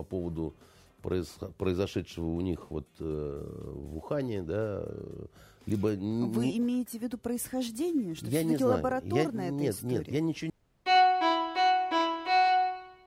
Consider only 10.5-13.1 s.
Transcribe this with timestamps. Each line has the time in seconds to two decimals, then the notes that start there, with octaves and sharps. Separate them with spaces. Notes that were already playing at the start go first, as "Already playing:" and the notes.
10.86 F#4
11.21 E4
11.55 F#4
11.91 E4
12.26 F#4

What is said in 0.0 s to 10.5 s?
поводу произошедшего у них вот э, в Ухане, да, либо... Вы не... имеете в виду происхождение, что я не знаю. лабораторная я, Нет, история? нет, я ничего